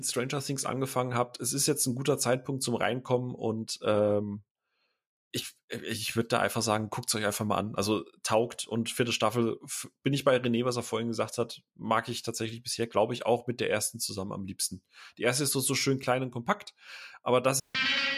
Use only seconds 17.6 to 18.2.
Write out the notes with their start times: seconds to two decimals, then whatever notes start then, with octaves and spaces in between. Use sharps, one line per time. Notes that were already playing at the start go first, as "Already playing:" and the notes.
17.75 C4
17.86 C#4
17.98 C#4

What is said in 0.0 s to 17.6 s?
Stranger Things angefangen habt, es ist jetzt ein guter Zeitpunkt zum Reinkommen und ähm, ich, ich würde da einfach sagen, guckt's euch einfach mal an. Also taugt und vierte Staffel bin ich bei René, was er vorhin gesagt hat, mag ich tatsächlich bisher, glaube ich, auch mit der ersten zusammen am liebsten. Die erste ist so, so schön klein und kompakt, aber das